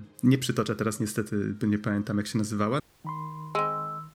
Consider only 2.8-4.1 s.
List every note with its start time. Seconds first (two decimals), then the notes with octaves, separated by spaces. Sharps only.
3.04 D#3 B5 C6
3.55 G#3 C4 E6